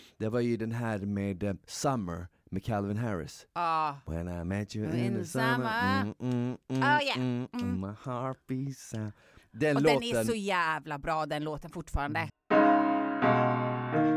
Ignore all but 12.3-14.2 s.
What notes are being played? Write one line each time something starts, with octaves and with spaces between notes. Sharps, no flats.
C#2 C#3 G#3 D#4
C#2 B2 G#3
D#3 A#3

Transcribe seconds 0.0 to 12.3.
det var ju den här med eh, Summer med Calvin Harris. Ah. When I met you in, In the summer, mm, mm, mm, Oh, yeah. mm, Mm. my heart beats out. Den Och låten, den är så jävla bra den låten fortfarande.